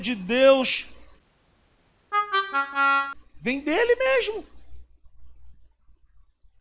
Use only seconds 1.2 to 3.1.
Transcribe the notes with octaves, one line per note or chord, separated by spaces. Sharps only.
G#4
G4
C#4
C#4